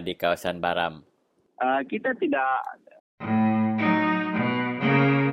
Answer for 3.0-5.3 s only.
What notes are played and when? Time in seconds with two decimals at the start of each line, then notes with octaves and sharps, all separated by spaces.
3.20 A2
3.78 F#3 D#4
4.33 B2
4.80 C#3 A#3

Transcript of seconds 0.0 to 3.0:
di kawasan Baram. Uh, kita tidak